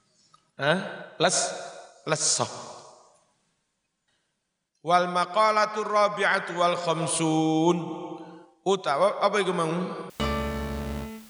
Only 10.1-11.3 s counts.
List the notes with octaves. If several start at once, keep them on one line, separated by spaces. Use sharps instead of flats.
C#2 A3 D5 D6